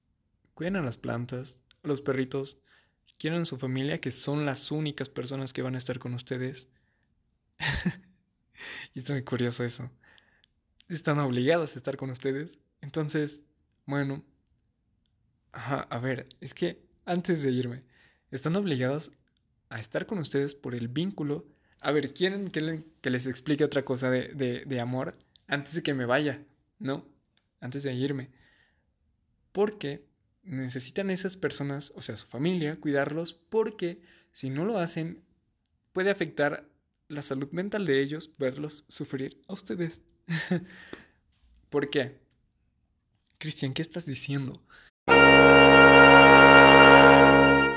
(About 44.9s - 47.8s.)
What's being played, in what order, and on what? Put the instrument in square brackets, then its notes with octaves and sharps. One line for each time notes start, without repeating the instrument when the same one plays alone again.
[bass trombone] C#2 [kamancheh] A#4 F6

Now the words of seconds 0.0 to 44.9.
cuiden a las plantas, a los perritos, quieren a su familia, que son las únicas personas que van a estar con ustedes. y está muy curioso eso. Están obligados a estar con ustedes. Entonces, bueno. A ver, es que antes de irme, están obligados a estar con ustedes por el vínculo. A ver, ¿quieren que, les explique otra cosa de, de amor antes de que me vaya? No, antes de irme. Porque necesitan esas personas, o sea, su familia, cuidarlos, porque si no lo hacen, puede afectar la salud mental de ellos verlos sufrir a ustedes. ¿Por qué? Cristian, ¿qué estás diciendo?